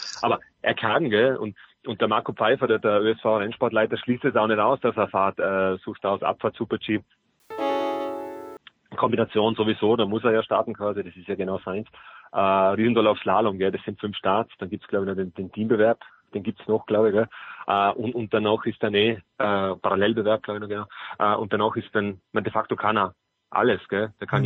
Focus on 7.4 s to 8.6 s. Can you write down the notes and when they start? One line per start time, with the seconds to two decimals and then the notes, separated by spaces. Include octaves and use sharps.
7.50 A4
7.58 C#4 E4 G#4
7.69 F#4 A4
7.79 E4 G#4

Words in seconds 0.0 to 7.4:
aber er kann, gell, und, und der Marco Pfeiffer, der, der ÖSV-Rennsportleiter, schließt es auch nicht aus, dass er fahrt, äh, sucht aus Abfahrt Super-G,